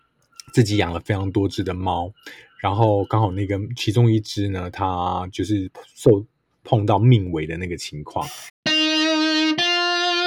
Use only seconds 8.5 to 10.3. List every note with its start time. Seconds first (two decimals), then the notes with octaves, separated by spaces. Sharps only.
8.67 D#4
9.58 F4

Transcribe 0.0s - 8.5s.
自己养了非常多只的猫，然后刚好那个其中一只呢，它就是受碰到命危的那个情况，